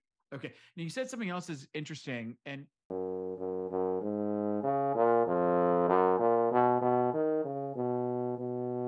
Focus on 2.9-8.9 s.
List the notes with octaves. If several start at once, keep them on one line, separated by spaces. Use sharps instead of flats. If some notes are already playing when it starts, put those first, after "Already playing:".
Already playing: F#2
F#2
F#2
G#2
C#3
A#2
F2
F#2
A#2
B2
B2
D#3
C#3
B2
B2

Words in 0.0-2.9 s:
Okay. Now you said something else is interesting. And,